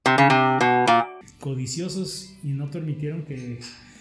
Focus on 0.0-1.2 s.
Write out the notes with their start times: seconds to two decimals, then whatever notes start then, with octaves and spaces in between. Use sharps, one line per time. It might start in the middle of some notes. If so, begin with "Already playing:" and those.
0.06 C3
0.18 C#3
0.30 C3
0.61 B2
0.87 A#2